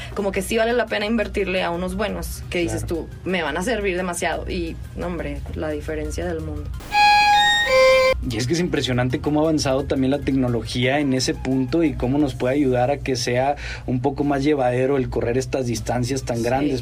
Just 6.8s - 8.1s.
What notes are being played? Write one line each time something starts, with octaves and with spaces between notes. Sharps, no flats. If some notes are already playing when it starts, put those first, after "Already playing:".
G#5 D7
A#6
C5 D7